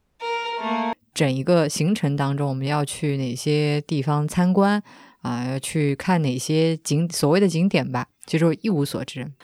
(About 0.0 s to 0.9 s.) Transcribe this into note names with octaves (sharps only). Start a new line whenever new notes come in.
A#4
A3 A#3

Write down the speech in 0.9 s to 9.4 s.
整一个行程当中，我们要去哪些地方参观啊？要去看哪些景所谓的景点吧？其实我一无所知。